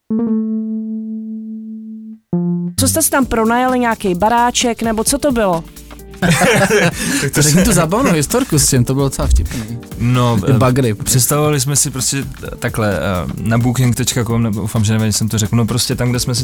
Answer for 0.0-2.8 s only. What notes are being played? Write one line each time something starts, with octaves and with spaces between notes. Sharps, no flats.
A3
A#3
A3
F3